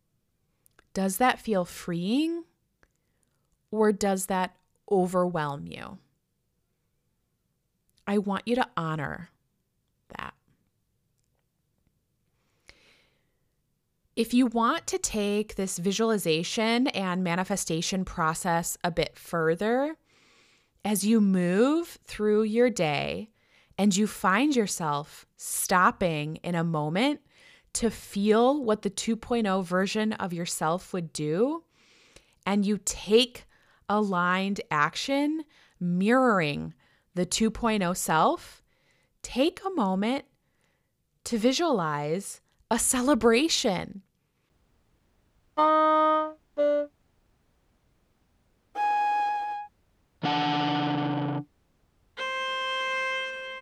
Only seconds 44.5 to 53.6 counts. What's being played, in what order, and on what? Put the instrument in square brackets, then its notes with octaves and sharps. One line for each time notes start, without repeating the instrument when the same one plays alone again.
[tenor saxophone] D#4
D4
[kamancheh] G#5
[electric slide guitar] C#3 E3 D4 F#5 G#5 A5
[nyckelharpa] C5 C6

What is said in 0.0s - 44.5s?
Does that feel freeing or does that overwhelm you? I want you to honor that. If you want to take this visualization and manifestation process a bit further, as you move through your day and you find yourself stopping in a moment to feel what the 2.0 version of yourself would do, and you take aligned action mirroring the 2.0 self, take a moment to visualize a celebration.